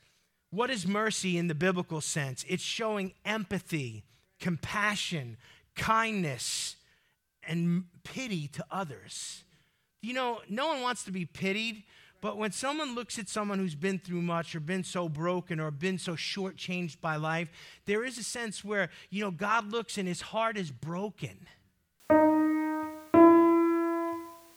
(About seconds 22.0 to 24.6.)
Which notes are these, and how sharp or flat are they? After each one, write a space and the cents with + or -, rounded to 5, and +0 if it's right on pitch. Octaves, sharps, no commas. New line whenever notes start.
D#4 -5
E4 +30